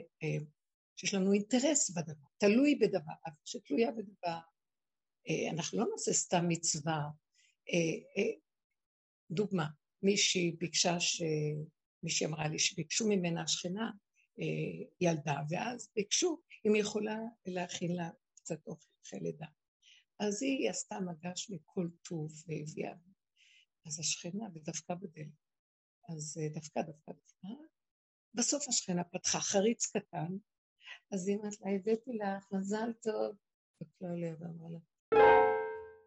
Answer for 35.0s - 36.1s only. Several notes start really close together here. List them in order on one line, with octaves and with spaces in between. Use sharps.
A4 G#5 C5 A#5 F#5